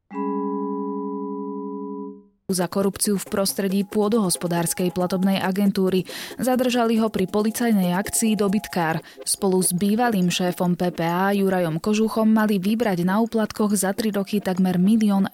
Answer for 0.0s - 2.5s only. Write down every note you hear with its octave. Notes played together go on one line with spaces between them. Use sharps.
G3 G#3 C#4 G#4 B5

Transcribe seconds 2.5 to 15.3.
za korupciu v prostredí pôdohospodárskej platobnej agentúry. Zadržali ho pri policajnej akcii Dobytkár. Spolu s bývalým šéfom PPA Jurajom Kožuchom mali vybrať na úplatkoch za 3 roky takmer milión